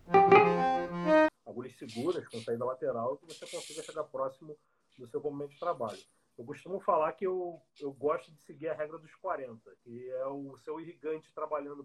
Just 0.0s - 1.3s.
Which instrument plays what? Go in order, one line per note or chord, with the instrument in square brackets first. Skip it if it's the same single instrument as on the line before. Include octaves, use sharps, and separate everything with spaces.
[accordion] F3
[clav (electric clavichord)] G4
[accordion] F3
[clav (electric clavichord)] G4
G#4
[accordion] F3
C4
F3
F3
D#4